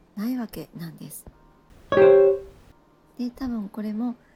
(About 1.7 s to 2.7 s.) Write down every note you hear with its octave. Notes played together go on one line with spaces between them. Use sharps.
G4 C5 C#5